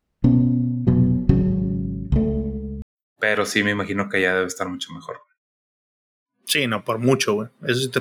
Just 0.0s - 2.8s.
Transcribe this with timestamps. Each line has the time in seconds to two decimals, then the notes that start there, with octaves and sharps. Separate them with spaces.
0.24 B2 B3 C#4
0.87 F1 B2 F#3
1.29 G#1 C#3 F#3 C#4
2.12 C#2 A3